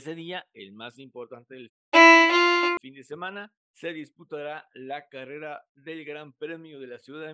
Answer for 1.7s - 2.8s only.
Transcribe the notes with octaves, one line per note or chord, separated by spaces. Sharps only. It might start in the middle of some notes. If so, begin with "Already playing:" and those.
E4
F4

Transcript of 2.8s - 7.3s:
fin de semana, se disputará la carrera del Gran Premio de la Ciudad de